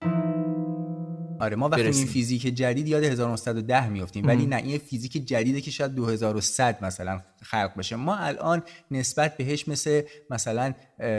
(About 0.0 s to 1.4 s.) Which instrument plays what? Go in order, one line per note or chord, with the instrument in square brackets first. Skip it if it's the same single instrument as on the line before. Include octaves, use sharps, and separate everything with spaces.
[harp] E3 F3 D#4 E4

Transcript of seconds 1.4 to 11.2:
آره ما وقتی. این فیزیک جدید یاد 1910 میافتیم. ولی نه این فیزیک جدیده که شاید 2100 مثلا خلق بشه. ما الان نسبت بهش مثل مثلا